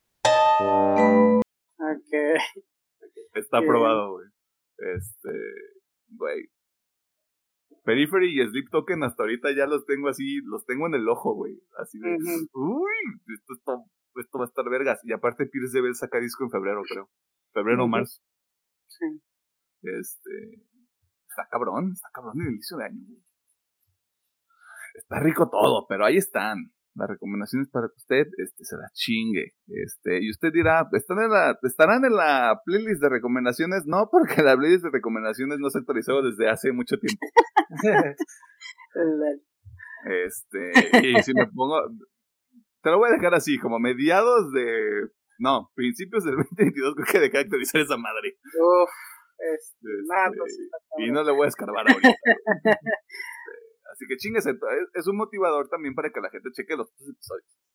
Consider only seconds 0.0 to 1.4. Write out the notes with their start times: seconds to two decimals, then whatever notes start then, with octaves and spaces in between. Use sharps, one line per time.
0.25 D#5 A5
0.61 G2
0.96 A3 B4 B5